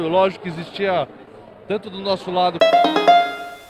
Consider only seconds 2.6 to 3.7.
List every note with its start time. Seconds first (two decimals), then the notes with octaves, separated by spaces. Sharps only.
2.61 E5
2.73 F5
2.84 D#4
2.96 G#4
3.08 F5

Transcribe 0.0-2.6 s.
Lógico que existia, tanto do nosso lado